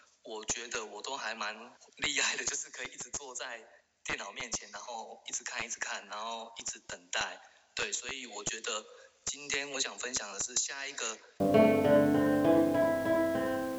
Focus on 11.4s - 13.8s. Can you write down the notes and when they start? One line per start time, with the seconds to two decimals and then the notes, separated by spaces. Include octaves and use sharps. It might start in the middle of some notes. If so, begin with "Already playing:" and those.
Already playing: G2 D3 C4
11.54 A3
11.84 D3
12.14 C4
12.44 E3
12.74 E4
13.05 E4
13.35 C4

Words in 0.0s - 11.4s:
我觉得我都还蛮厉害的，就是可以一直坐在电脑面前，然后一直看，一直看，然后一直等待。对，所以我觉得今天我想分享的是下一个，